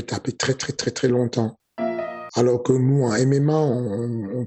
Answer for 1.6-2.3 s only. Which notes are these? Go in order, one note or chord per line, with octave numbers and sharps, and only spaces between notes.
A#2 F3 A#3 E5
D#5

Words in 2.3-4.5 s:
Alors que nous en MMA, on